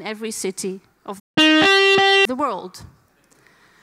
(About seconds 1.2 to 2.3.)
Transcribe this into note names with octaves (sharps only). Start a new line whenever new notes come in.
D#4
G4
G4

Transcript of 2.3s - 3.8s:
the world.